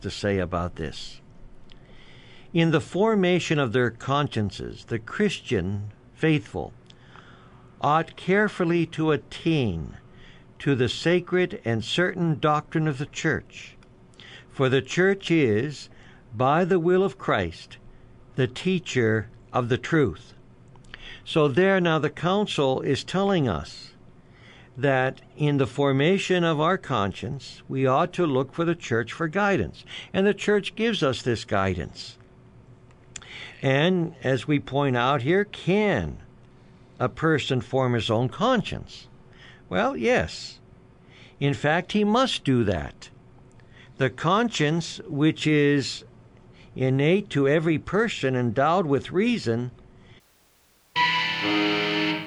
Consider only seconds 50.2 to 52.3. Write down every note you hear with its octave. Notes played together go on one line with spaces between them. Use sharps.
E3 D4 B5
G#2 D#4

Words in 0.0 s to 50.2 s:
to say about this. In the formation of their consciences, the Christian faithful ought carefully to attain to the sacred and certain doctrine of the Church. For the Church is, by the will of Christ, the teacher of the truth. So, there now the Council is telling us that in the formation of our conscience, we ought to look for the Church for guidance. And the Church gives us this guidance. And as we point out here, can a person form his own conscience? Well, yes. In fact, he must do that. The conscience, which is innate to every person endowed with reason,